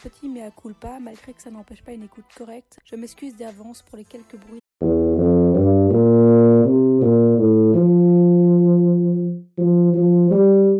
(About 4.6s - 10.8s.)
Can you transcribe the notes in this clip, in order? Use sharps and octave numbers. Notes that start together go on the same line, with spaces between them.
E2
F2
G2
A#2
C3
A#2
A2
F3
F3
F3
G3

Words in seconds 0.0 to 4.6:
petit mea culpa, malgré que ça n'empêche pas une écoute correcte. Je m'excuse d'avance pour les quelques bruits